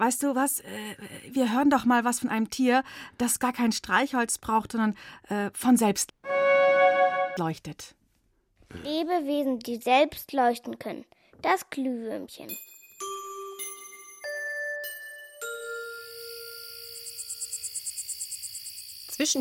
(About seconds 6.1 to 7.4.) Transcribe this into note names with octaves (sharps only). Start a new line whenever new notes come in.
C#5 F#5